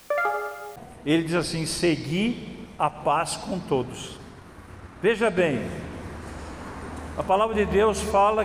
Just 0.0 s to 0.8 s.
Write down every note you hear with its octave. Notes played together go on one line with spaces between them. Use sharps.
D5
F5
G#4